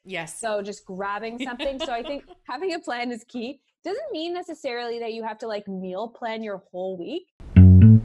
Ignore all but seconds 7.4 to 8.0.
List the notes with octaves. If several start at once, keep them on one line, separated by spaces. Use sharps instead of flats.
F#2
A2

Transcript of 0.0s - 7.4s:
Yes. So just grabbing something. so I think having a plan is key. Doesn't mean necessarily that you have to like meal plan your whole week.